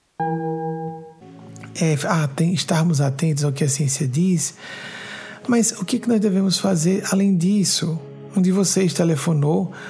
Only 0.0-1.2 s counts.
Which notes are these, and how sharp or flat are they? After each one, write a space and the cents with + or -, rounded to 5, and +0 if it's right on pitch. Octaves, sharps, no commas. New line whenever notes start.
E3 +0 A#4 +30 G#5 -45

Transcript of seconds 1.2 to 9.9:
é, estarmos atentos ao que a ciência diz, mas o que, que nós devemos fazer além disso? Um de vocês telefonou